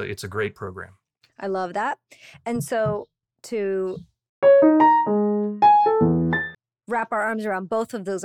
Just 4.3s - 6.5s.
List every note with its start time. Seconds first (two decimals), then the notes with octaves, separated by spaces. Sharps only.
4.43 C#5
4.62 D#4
4.80 A#5
5.06 G#3
5.62 G#5
5.86 A4
6.00 E2
6.33 A6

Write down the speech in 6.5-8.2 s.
wrap our arms around both of those